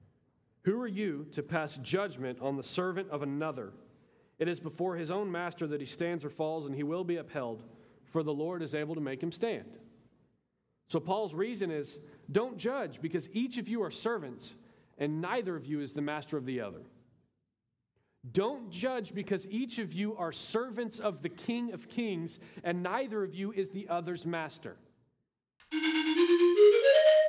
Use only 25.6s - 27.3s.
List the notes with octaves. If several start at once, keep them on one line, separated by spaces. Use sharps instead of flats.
D#4
D#4
D#4
D#4
F4
F4
F4
G#4
A#4
C#5
D#5
D#5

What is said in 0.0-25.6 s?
Who are you to pass judgment on the servant of another? It is before his own master that he stands or falls, and he will be upheld, for the Lord is able to make him stand. So, Paul's reason is don't judge, because each of you are servants, and neither of you is the master of the other. Don't judge because each of you are servants of the King of Kings, and neither of you is the other's master.